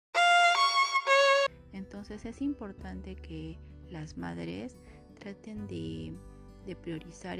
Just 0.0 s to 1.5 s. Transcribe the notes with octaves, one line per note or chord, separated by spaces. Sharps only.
F5
C#6
C#5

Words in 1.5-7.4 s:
Entonces es importante que las madres traten de, priorizar